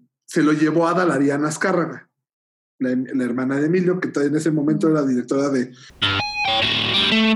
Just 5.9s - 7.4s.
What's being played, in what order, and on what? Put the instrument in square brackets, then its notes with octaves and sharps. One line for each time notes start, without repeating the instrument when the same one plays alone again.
[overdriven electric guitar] G2
G#5
C#5 G5
A2 F#4
D2 G3
A3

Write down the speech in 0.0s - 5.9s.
se lo llevó a Dalariana Azcárraga, la, la hermana de Emilio, que en ese momento era directora de,